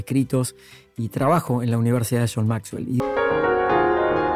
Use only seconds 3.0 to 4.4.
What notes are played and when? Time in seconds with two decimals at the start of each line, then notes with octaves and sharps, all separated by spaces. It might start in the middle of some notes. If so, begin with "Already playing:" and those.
Already playing: C#4 G#4 C5
3.17 A#4 C#5
3.30 D#2
3.43 F#4 A#4
3.69 D#2 F4 G#4
3.97 C5 D#5
4.10 D#2
4.16 G#5